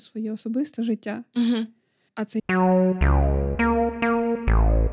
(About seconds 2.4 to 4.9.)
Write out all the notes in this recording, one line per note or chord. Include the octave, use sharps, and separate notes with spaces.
F#3
C#2
A#3
A#3
A1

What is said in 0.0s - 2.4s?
своє особисте життя, угу. А це